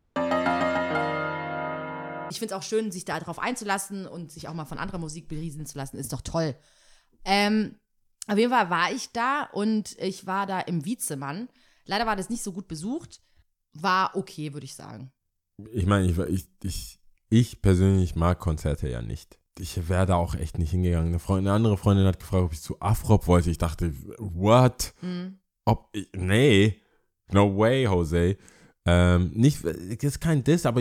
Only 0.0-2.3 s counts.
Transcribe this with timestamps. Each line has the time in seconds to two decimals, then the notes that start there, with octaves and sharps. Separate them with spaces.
0.16 F2 D5
0.31 F2 D#5
0.46 F2 F5
0.61 F2 D#5
0.75 F2 D#5
0.90 D#3 F5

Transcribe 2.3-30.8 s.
ich finde es auch schön, sich da drauf einzulassen und sich auch mal von anderer Musik berieseln zu lassen. Ist doch toll. Ähm, auf jeden Fall war ich da und ich war da im Wiezemann. Leider war das nicht so gut besucht. War okay, würde ich sagen. ich meine, ich, ich, ich, ich persönlich mag Konzerte ja nicht. Ich wäre da auch echt nicht hingegangen. Eine, Freundin, eine andere Freundin hat gefragt, ob ich zu Afrop wollte. Ich dachte, what? Mhm. Ob ich, nee, no way, Jose. Ähm, nicht, das ist kein Diss, aber